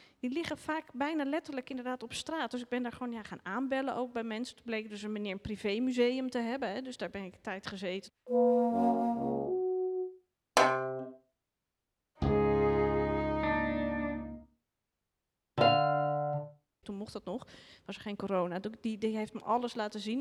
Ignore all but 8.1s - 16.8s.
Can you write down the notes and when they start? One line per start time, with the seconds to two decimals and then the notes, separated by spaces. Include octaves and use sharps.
8.29 A#3 B4
8.73 F#2
9.15 C#2
9.47 F#4
10.57 C3
12.22 C#2 G#2 D#4 F4 G#4
13.43 A#3 D4
15.58 D3 F5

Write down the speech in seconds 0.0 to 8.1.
die liggen vaak bijna letterlijk inderdaad op straat. Dus ik ben daar gewoon ja, gaan aanbellen ook bij mensen. Toen bleek dus een meneer een privémuseum te hebben. Hè. Dus daar ben ik tijd gezeten.